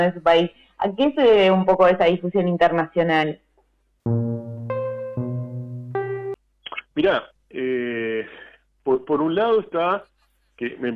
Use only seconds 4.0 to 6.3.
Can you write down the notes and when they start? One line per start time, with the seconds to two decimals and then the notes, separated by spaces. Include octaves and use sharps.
4.06 A#2
4.70 C5
5.17 B2
5.95 G4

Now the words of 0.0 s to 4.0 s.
De su país. ¿A qué se debe un poco esa difusión internacional?